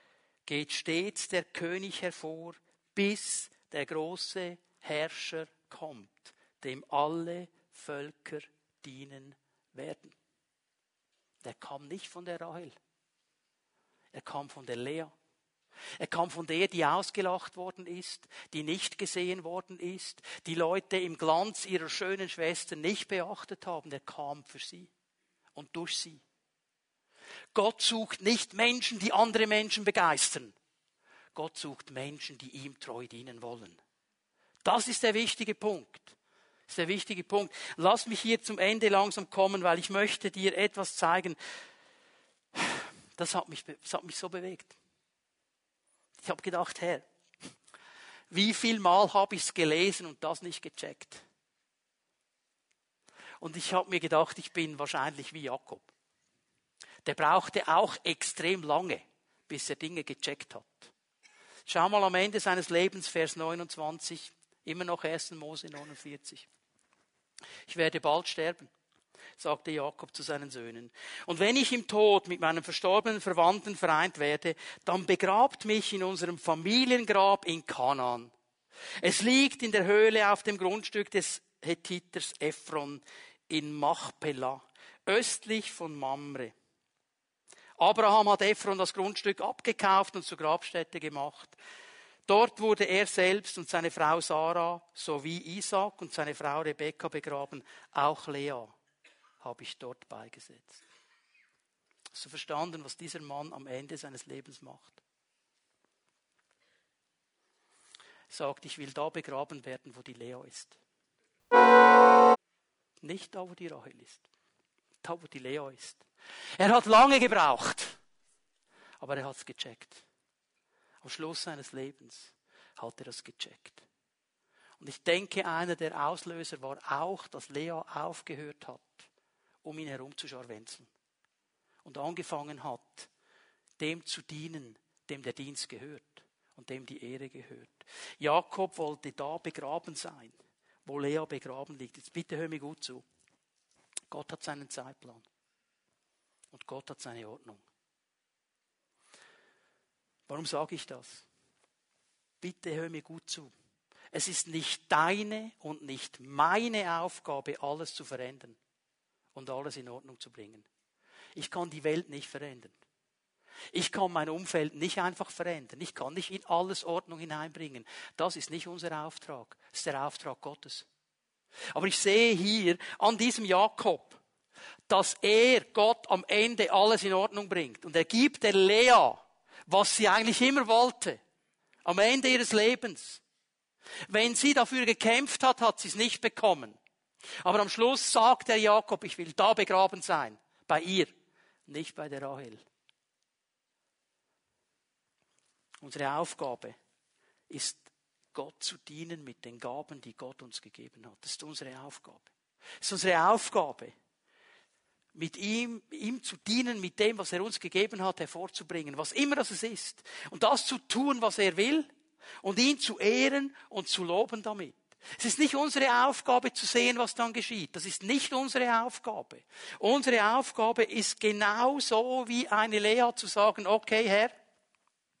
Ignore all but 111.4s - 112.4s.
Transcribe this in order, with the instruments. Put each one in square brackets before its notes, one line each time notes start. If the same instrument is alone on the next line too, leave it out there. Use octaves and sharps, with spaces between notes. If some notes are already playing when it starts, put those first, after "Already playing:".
[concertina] A#3 C#4 F#4 A4 C5 [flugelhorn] B4